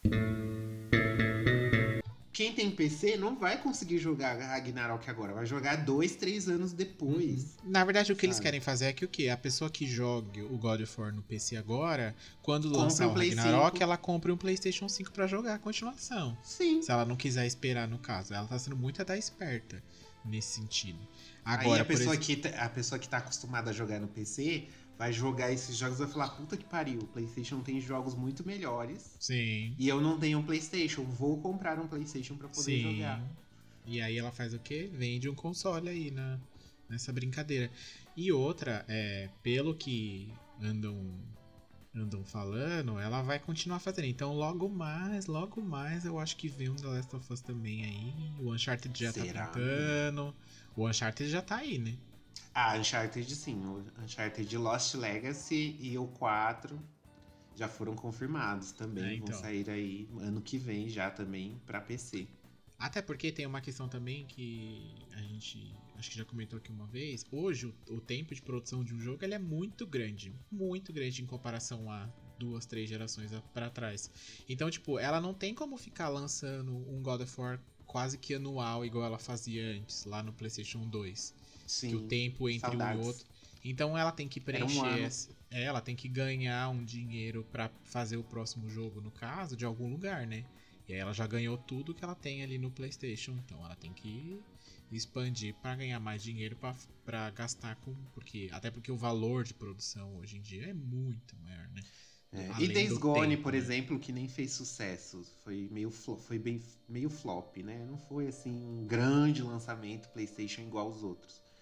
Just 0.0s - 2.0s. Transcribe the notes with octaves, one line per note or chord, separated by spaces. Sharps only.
G#2
A2
A2
A2
B2
A2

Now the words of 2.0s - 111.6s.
Quem tem PC não vai conseguir jogar Ragnarok agora, vai jogar dois, três anos depois. Uhum. Na verdade, o que sabe? eles querem fazer é que o que? A pessoa que jogue o God of War no PC agora, quando lançar o, o Ragnarok, 5. ela compra um PlayStation 5 para jogar a continuação. Sim. Se ela não quiser esperar, no caso. Ela tá sendo muito até esperta nesse sentido. Agora, Aí a pessoa, esse... que, tá, a pessoa que tá acostumada a jogar no PC vai jogar esses jogos e vai falar: puta que pariu, o PlayStation tem jogos muito melhores. Sim. E eu não tenho um PlayStation, vou comprar um PlayStation para poder Sim. jogar. E aí ela faz o quê? Vende um console aí na, nessa brincadeira. E outra, é, pelo que andam andam falando, ela vai continuar fazendo. Então, logo mais, logo mais, eu acho que vem um The Last of Us também aí. O Uncharted já tá Será? tá pintando. O Uncharted já tá aí, né? Ah, Uncharted sim. O Uncharted Lost Legacy e o 4 já foram confirmados também. É, então. Vão sair aí ano que vem já também para PC. Até porque tem uma questão também que a gente acho que já comentou aqui uma vez. Hoje o, o tempo de produção de um jogo ele é muito grande, muito grande em comparação a duas, três gerações para trás. Então, tipo, ela não tem como ficar lançando um God of War quase que anual igual ela fazia antes lá no PlayStation 2. Sim. Que o tempo entre Saudades. um e outro. Então ela tem que um preencher. ano. esse- é, ela tem que ganhar um dinheiro pra fazer o próximo jogo, no caso, de algum lugar, né? E aí ela já ganhou tudo que ela tem ali no PlayStation. Então ela tem que expandir pra ganhar mais dinheiro pra gastar com. Porque, até porque o valor de produção hoje em dia é muito maior, né? É, E Days Gone, tempo, por né? exemplo, que nem fez sucesso. Foi meio, foi bem, meio flop, né? Não foi assim um grande lançamento PlayStation igual os outros.